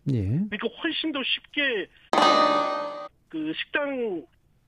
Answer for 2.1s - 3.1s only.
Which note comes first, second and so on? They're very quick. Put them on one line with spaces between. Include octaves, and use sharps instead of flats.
D#3 D4 D#4